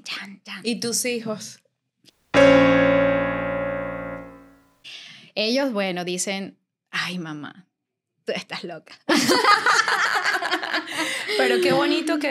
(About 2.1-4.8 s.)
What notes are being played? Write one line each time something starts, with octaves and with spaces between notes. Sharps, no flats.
A#1 C#4 C5 C#5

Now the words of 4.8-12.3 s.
Ellos, bueno, dicen, ay, mamá, tú estás loca. Pero qué bonito que